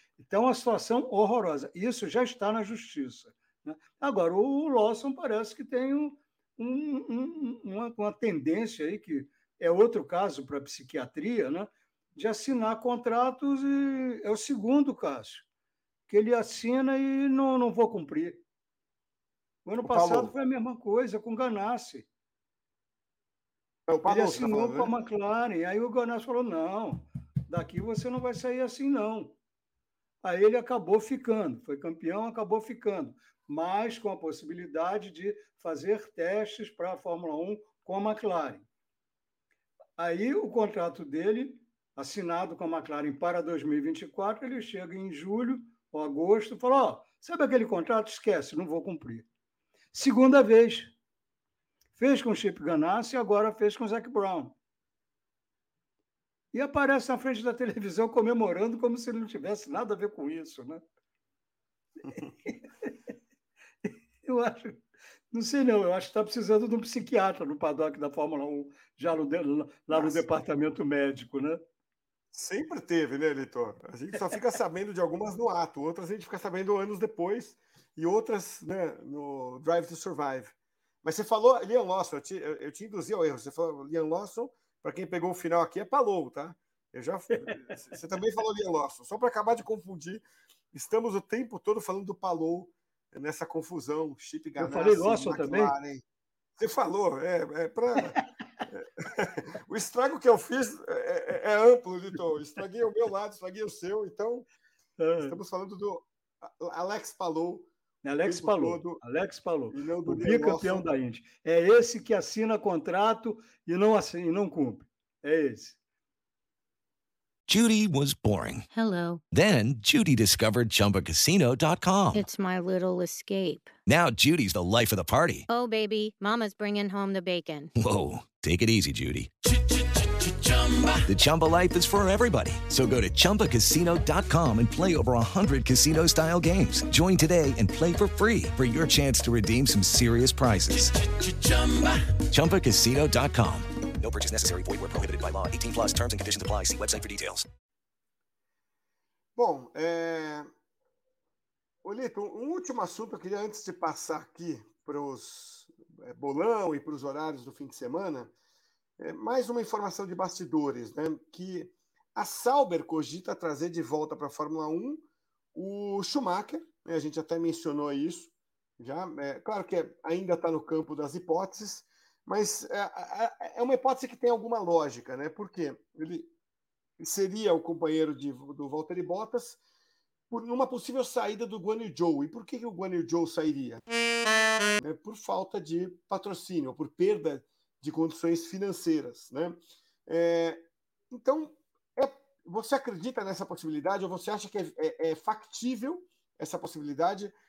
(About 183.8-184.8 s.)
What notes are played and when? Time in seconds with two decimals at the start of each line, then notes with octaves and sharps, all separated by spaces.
183.90 A#3
184.25 A3
184.59 G#3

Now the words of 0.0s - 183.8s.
Então, uma situação horrorosa. Isso já está na justiça. Né? Agora, o Lawson parece que tem um, um, um, uma, uma, tendência aí, que é outro caso para a psiquiatria, né, de assinar contratos e é o segundo caso, que ele assina e não, não vou cumprir. O ano o passado Paulo. foi a mesma coisa com o Ganassi. É, o Paulo, ele tá assinou tá com a né? McLaren, aí o Ganassi falou, não, daqui você não vai sair assim, não. Aí ele acabou ficando, foi campeão, acabou ficando mas com a possibilidade de fazer testes para a Fórmula 1 com a McLaren. Aí o contrato dele, assinado com a McLaren para 2024, ele chega em julho ou agosto e fala: Ó, oh, sabe aquele contrato? Esquece, não vou cumprir. Segunda vez. Fez com o Chip Ganassi e agora fez com o Zac Brown. E aparece na frente da televisão comemorando como se ele não tivesse nada a ver com isso, né? Eu acho. Não sei, não. Eu acho que está precisando de um psiquiatra no paddock da Fórmula 1, já no, lá no departamento médico, né? Sempre teve, né, Litor? A gente só fica sabendo de algumas no ato, outras a gente fica sabendo anos depois, e outras né, no Drive to Survive. Mas você falou Liam Lawson, eu te, eu te induzi ao erro. Você falou Liam Lawson, para quem pegou o final aqui, é Palou, tá? Eu já, você também falou Liam Lawson. Só para acabar de confundir, estamos o tempo todo falando do Palou nessa confusão, Chip Ganassi, Eu falei Lawson também? Você falou, é, é para... o estrago que eu fiz é, é, é amplo, Vitor. Estraguei o meu lado, estraguei o seu, então é. estamos falando do Alex Palou. Alex Palou, todo, Alex Palou, o bicampeão da Indy. É esse que assina contrato e não, assina, e não cumpre. É esse. Judy was boring. Hello. Then Judy discovered ChumbaCasino.com. It's my little escape. Now Judy's the life of the party. Oh, baby, mama's bringing home the bacon. Whoa, take it easy, Judy. The Chumba life is for everybody. So go to ChumbaCasino.com and play over 100 casino-style games. Join today and play for free for your chance to redeem some serious prizes. ChumbaCasino.com. No purchase necessary. Void where prohibited by law. 18 plus terms and conditions apply. See website for details. Bom, é... Olito, um último assunto eu queria, antes de passar aqui para os é, bolão e para os horários do fim de semana, é mais uma informação de bastidores, né? Que a Sauber cogita trazer de volta para a Fórmula 1 o Schumacher, né? a gente até mencionou isso, já, é, claro que ainda está no campo das hipóteses, mas é, é, é uma hipótese que tem alguma lógica, né? Porque ele seria o companheiro de, do Valtteri Bottas por numa possível saída do Guan. E por que, que o Guan sairia?